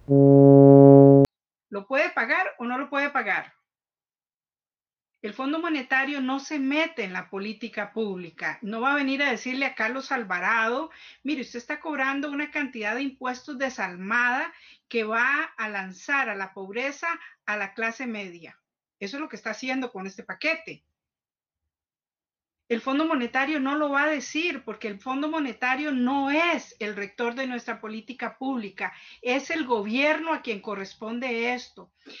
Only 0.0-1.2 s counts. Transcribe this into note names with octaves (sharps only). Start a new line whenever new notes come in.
C#3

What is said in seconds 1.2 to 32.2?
¿lo puede pagar o no lo puede pagar? El Fondo Monetario no se mete en la política pública, no va a venir a decirle a Carlos Alvarado, mire, usted está cobrando una cantidad de impuestos desalmada que va a lanzar a la pobreza a la clase media. Eso es lo que está haciendo con este paquete. El Fondo Monetario no lo va a decir porque el Fondo Monetario no es el rector de nuestra política pública, es el gobierno a quien corresponde esto.